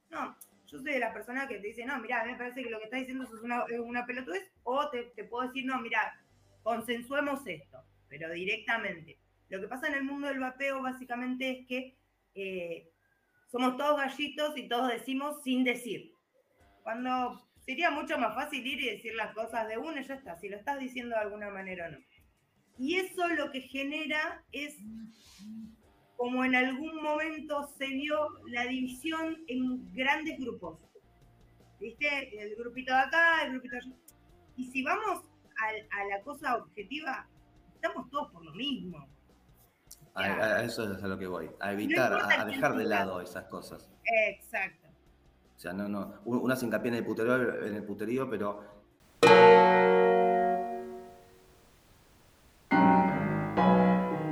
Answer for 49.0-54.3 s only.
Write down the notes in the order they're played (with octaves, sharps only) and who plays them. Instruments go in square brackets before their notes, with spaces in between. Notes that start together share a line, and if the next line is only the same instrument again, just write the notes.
[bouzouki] F#3 A#3 [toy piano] A#4 A5
[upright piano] B1 G2 G5 A#5 F#6 C7
G#1
B1 B4 F5 G#5 B5
D#3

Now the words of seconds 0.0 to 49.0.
No, yo soy de las personas que te dicen, no, mira, me parece que lo que estás diciendo es una, es una pelotudez, o te, puedo decir, no, mira, consensuemos esto, pero directamente. Lo que pasa en el mundo del vapeo básicamente es que eh, somos todos gallitos y todos decimos sin decir. Cuando sería mucho más fácil ir y decir las cosas de uno ya está, si lo estás diciendo de alguna manera o no. Y eso lo que genera es, como en algún momento se vio, la división en grandes grupos. ¿Viste? El grupito de acá, el grupito de allá. Y si vamos a, la cosa objetiva, estamos todos por lo mismo. A, eso es a lo que voy, a evitar, a, dejar de lado esas cosas. Exacto. O sea, no, no, una se hincapié en el puterío, en el puterío, pero